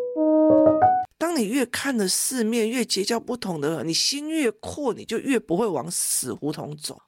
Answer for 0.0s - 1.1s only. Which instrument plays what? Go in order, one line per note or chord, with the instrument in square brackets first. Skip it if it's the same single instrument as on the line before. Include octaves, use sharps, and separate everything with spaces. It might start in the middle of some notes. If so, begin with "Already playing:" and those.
Already playing: [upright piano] B4
[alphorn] D#4
[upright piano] C#5
D#5
F#5